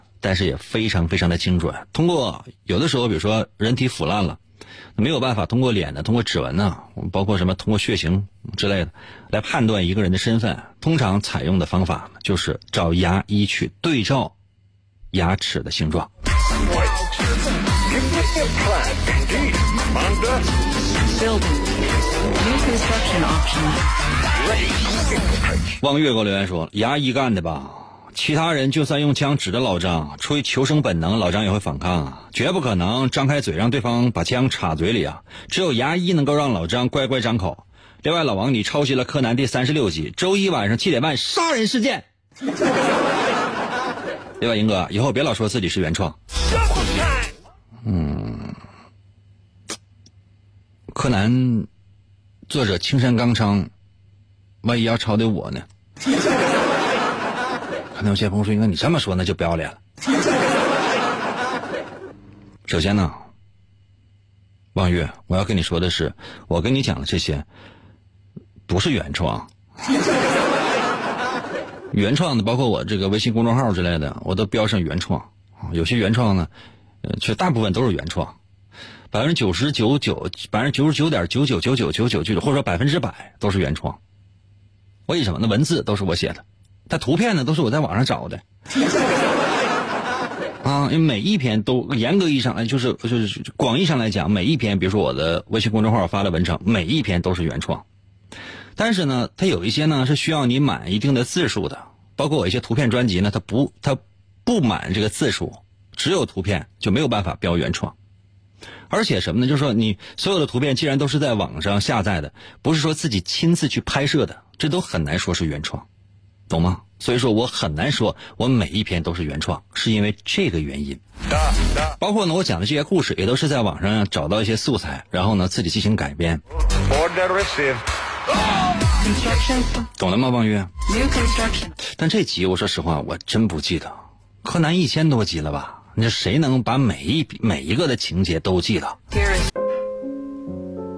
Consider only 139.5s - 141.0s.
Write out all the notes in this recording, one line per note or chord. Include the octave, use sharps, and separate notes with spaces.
G#3 C5
C#4
F#2
A4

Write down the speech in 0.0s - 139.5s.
但是也非常非常的精准。通过有的时候，比如说人体腐烂了，没有办法通过脸呢，通过指纹呢，包括什么通过血型之类的来判断一个人的身份。通常采用的方法，就是找牙医去对照牙齿的形状。望月给我留言说，牙医干的吧？其他人就算用枪指着老张，出于求生本能，老张也会反抗啊，绝不可能张开嘴让对方把枪插嘴里啊！只有牙医能够让老张乖乖张口。另外，老王，你抄袭了柯南第三十六集，周一晚上七点半杀人事件。另外，英哥，以后别老说自己是原创。嗯，柯南作者青山刚昌，万一要抄的我呢？那有些朋友说：“应该你这么说那就不要脸了。”首先呢，望月，我要跟你说的是，我跟你讲的这些不是原创，原创的包括我这个微信公众号之类的，我都标上原创。有些原创呢，呃，却大部分都是原创，百分之九十九九，百分之九十九点九九九九九九九，或者说百分之百都是原创。为什么？那文字都是我写的，它图片呢都是我在网上找的。啊，因为每一篇都严格意义上来，就是就是广义上来讲，每一篇，比如说我的微信公众号发的文章，每一篇都是原创。但是呢，它有一些呢是需要你满一定的字数的，包括我一些图片专辑呢，它不它不满这个字数，只有图片就没有办法标原创。而且什么呢？就是说你所有的图片既然都是在网上下载的，不是说自己亲自去拍摄的，这都很难说是原创，懂吗？所以说我很难说我每一篇都是原创，是因为这个原因。包括呢，我讲的这些故事也都是在网上找到一些素材，然后呢自己进行改编.懂了吗，望月？但这集我说实话，我真不记得。柯南一千多集了吧？你说谁能把每一笔每一个的情节都记得？